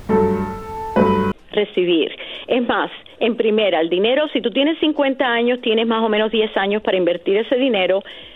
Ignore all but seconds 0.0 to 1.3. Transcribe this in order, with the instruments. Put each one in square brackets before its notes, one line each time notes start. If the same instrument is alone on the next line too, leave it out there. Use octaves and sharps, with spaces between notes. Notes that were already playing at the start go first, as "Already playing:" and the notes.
[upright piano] G2 F#3 A3 A4
G2 F#3 A3 B4